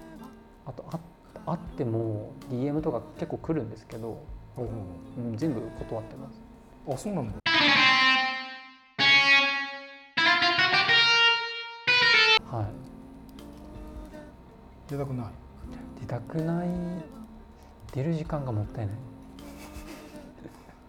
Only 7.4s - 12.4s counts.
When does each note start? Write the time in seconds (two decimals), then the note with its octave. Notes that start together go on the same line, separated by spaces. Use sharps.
7.46 E4
7.54 D#4
7.61 D4
7.68 C#4
7.76 C4
9.01 C#4
10.18 E4
10.26 F4
10.42 F4
10.59 F#4
10.74 G4
10.89 A#4
11.89 B4
12.02 A#4
12.15 A4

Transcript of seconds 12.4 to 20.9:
はい。出たくない。出たくない。出る時間がもったいない。